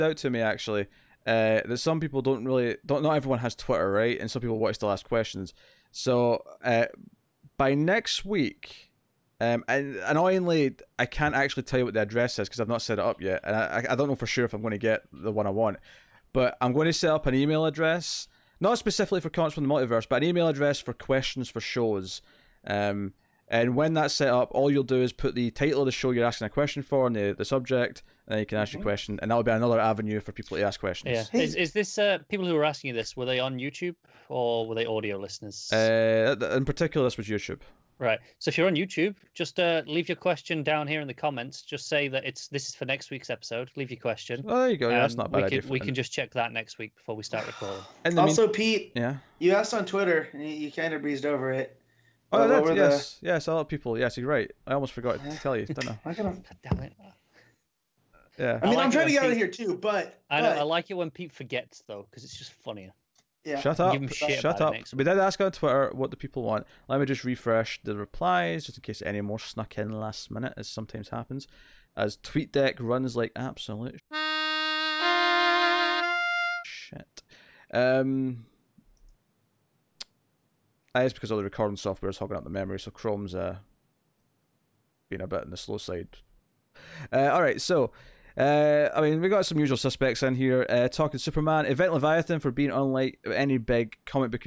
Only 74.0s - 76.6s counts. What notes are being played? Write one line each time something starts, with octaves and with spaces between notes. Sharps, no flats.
D#4
F4
F5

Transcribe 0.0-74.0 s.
out to me, actually, uh, that some people don't really, don't not everyone has Twitter, right? And some people watch the last questions. So, uh, by next week, um, and annoyingly, I can't actually tell you what the address is because I've not set it up yet. And I, I don't know for sure if I'm going to get the one I want. But I'm going to set up an email address not specifically for comments from the multiverse, but an email address for questions for shows. Um, and when that's set up, all you'll do is put the title of the show you're asking a question for and the, the subject, and then you can ask your question, and that would be another avenue for people to ask questions. Yeah. Hey. Is, is this uh, people who are asking you this? Were they on YouTube or were they audio listeners? Uh, in particular, this was YouTube. Right. So if you're on YouTube, just uh, leave your question down here in the comments. Just say that it's this is for next week's episode. Leave your question. Oh, there you go. Yeah, that's Um, not a bad we idea. can, we can just check that next week before we start recording. And the mean- Also, Pete, yeah. you asked on Twitter, and you, you kind of breezed over it. Oh, What- what that's, were the- yes, yes. A lot of people. Yes, you're right. I almost forgot to tell you, didn't I? I, gonna, God damn it. Yeah. I mean, like I'm it trying to when get out of here too, but, I know. but I like it when Pete forgets though, because it's just funnier. yeah. Shut up. Shut up. next We did ask on Twitter what the people want. Let me just refresh the replies just in case any more snuck in last minute, as sometimes happens. As TweetDeck runs like absolute